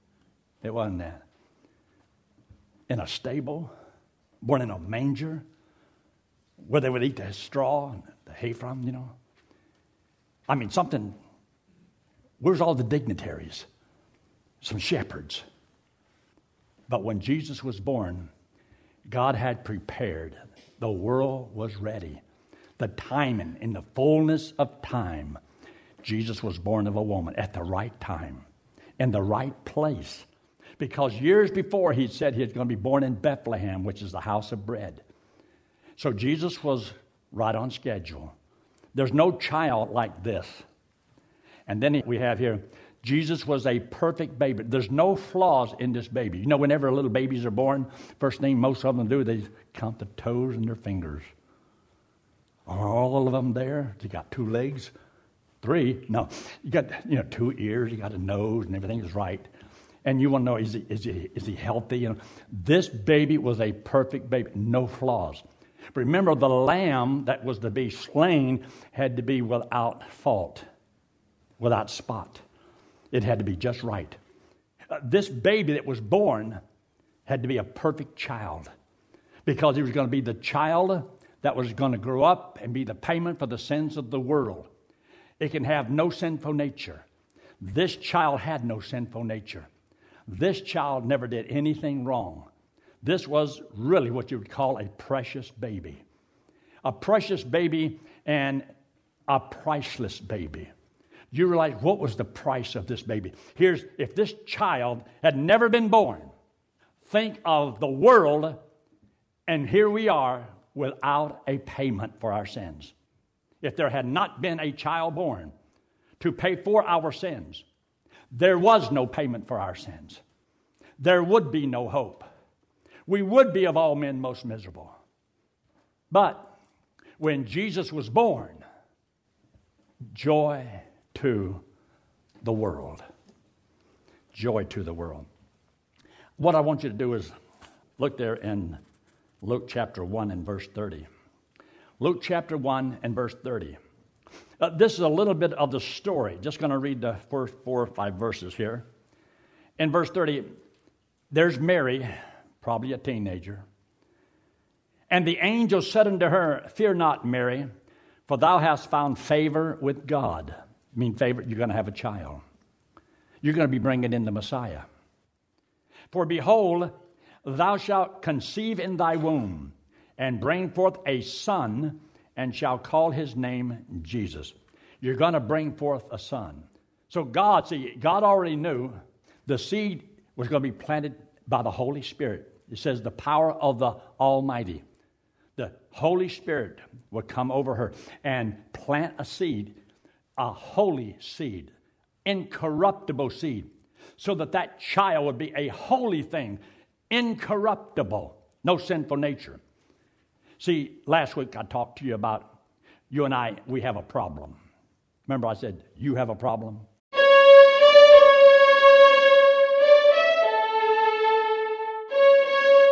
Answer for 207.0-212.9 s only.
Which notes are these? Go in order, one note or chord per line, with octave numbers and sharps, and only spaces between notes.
C#5
D5
C#5
D5
E5
A4
C#5
C#5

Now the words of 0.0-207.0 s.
It wasn't that. In a stable, born in a manger, where they would eat the straw and the hay from, you know. I mean, something. Where's all the dignitaries? Some shepherds. But when Jesus was born, God had prepared. The world was ready. The timing, in the fullness of time, Jesus was born of a woman at the right time, in the right place. Because years before, he said he was going to be born in Bethlehem, which is the house of bread. So Jesus was right on schedule. There's no child like this. And then we have here, Jesus was a perfect baby. There's no flaws in this baby. You know, whenever little babies are born, first thing most of them do, they count the toes and their fingers. Are all of them there? They got two legs? Three? No. You got, you know, two ears, you got a nose, and everything is right. And you want to know, is he, is he, is he healthy? You know, this baby was a perfect baby, no flaws. Remember, the lamb that was to be slain had to be without fault, without spot. It had to be just right. Uh, this baby that was born had to be a perfect child because he was going to be the child that was going to grow up and be the payment for the sins of the world. It can have no sinful nature. This child had no sinful nature. This child never did anything wrong. This was really what you would call a precious baby. A precious baby and a priceless baby. Do You realize what was the price of this baby? Here's if this child had never been born, think of the world, and here we are without a payment for our sins. If there had not been a child born to pay for our sins, there was no payment for our sins. There would be no hope. We would be of all men most miserable. But when Jesus was born, joy to the world. Joy to the world. What I want you to do is look there in Luke chapter 1 and verse 30. Luke chapter 1 and verse 30. Uh, this is a little bit of the story. Just going to read the first four or five verses here. In verse 30, there's Mary, probably a teenager. And the angel said unto her, Fear not, Mary, for thou hast found favor with God. I mean, favor, you're going to have a child. You're going to be bringing in the Messiah. For behold, thou shalt conceive in thy womb and bring forth a son and shall call his name Jesus. You're going to bring forth a son. So God, see, God already knew the seed was going to be planted by the Holy Spirit. It says the power of the Almighty. The Holy Spirit would come over her and plant a seed, a holy seed, incorruptible seed, so that that child would be a holy thing, incorruptible, no sinful nature. See, last week I talked to you about you and I, we have a problem. Remember, I said, You have a problem,